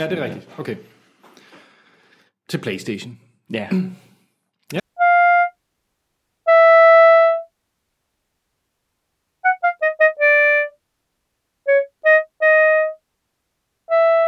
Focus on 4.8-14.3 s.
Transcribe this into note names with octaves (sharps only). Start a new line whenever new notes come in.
F5
E5
F#5
F5
D#5
D#5
D5
C#5
D#5
D#5
E5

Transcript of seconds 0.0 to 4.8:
Ja, det er rigtigt. Okay. Til Playstation. Ja. Ja. ja.